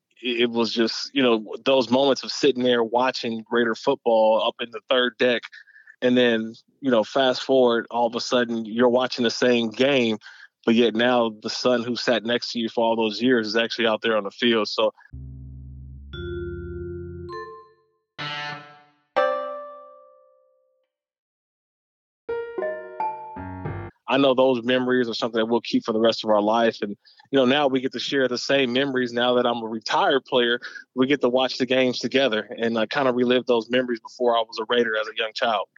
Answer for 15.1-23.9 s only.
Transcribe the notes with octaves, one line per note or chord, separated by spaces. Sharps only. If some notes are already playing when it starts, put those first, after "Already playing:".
C#2 C3
F2 C#3 F4 F#4
A4 C6
D3
C4 D5
A#4
F#4 D#5
A5
F#2
G1